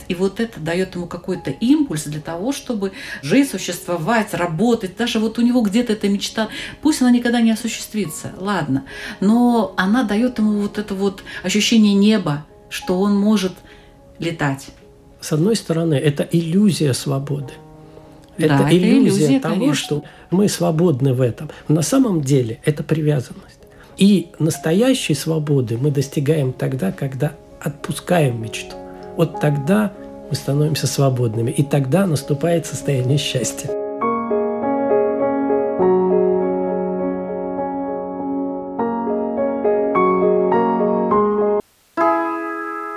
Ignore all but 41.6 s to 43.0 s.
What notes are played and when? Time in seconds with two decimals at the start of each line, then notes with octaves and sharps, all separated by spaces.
41.97 E4 G#4